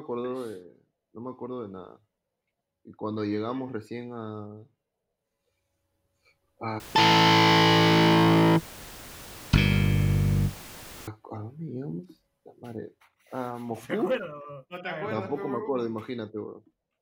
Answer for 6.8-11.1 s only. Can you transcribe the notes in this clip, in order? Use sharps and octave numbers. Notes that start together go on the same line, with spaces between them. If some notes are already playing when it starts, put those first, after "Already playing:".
E3 A4
G1 G2 A#2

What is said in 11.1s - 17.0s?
¿a dónde llegamos? La madre. A ¿Te Moscú. No te acuerdas. Tampoco me acuerdo, imagínate, claro.